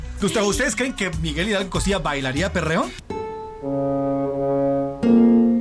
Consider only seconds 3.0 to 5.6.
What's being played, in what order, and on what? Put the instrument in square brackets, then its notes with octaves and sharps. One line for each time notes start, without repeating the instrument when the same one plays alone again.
[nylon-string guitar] A4
[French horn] C#3
C#3
[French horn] F2 [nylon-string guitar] A#3